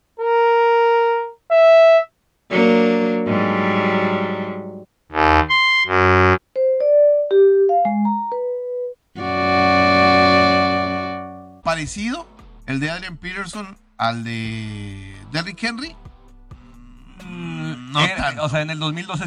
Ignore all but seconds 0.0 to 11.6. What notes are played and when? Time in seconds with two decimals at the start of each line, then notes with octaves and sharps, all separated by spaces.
0.19 A#4
1.51 E5
2.51 F#3 A#3 D4
3.27 G#2 F#3 G3
5.12 D#2
5.49 C6
5.87 F#2
6.56 C5
6.80 D5
7.31 G4
7.69 F5
7.85 G#3
8.05 A#5
8.32 B4
9.20 F#2 F#4 D5